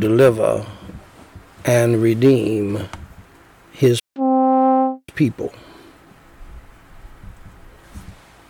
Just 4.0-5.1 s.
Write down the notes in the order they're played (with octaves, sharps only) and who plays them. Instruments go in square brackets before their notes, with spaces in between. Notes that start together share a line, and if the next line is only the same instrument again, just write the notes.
[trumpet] C4